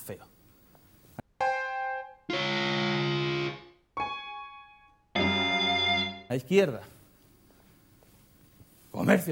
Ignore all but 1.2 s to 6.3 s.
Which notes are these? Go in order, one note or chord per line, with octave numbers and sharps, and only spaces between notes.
C5 G5 G#5 C6
F4 C#5
G#5 C#6
F#2 G3 F5